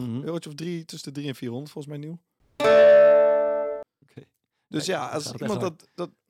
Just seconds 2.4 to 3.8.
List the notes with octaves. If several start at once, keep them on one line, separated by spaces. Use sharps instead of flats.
A3 D4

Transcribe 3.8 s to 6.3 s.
Oké. Dus Ja, dat als iemand dat, dat,